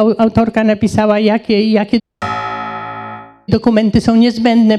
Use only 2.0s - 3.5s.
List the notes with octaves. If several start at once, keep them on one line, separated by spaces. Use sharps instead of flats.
A1